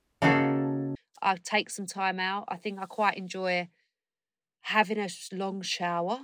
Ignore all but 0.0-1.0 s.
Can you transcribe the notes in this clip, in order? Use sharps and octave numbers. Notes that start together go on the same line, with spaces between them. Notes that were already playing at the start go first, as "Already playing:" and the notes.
C#3 A#3 D#4 F#4 G#4 A4